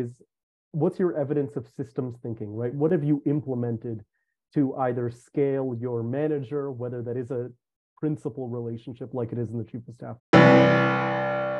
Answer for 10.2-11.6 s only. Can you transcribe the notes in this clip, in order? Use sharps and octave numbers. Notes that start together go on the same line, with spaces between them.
C2 E3